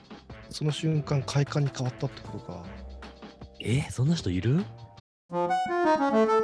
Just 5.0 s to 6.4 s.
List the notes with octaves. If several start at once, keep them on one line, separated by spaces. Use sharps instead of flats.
F3
F#5
F4
D#4
C#4
A3
A4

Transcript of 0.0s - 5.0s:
その瞬間快感に変わったってことか。えそんな人いる？